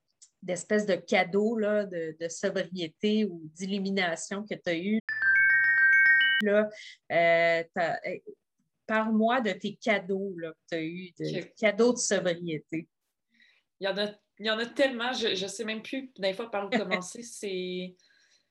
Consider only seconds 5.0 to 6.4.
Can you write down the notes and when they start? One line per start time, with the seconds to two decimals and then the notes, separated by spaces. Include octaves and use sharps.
5.09 A6
5.22 G6
5.36 C#7
5.50 A#6
5.64 A#6
5.78 G6
5.93 C#7
6.06 A#6
6.21 F#7